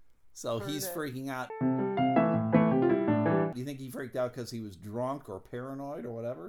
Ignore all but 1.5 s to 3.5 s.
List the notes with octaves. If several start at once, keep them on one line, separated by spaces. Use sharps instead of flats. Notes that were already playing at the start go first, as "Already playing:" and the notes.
Already playing: A4
C3
G3
C3 F5
E3 A3 E5
A2
E3 A3 B4
C3 G4
F4
G3 E4
A2 D4
E3 G3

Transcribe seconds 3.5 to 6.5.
Do you think he freaked out because he was drunk or paranoid or whatever?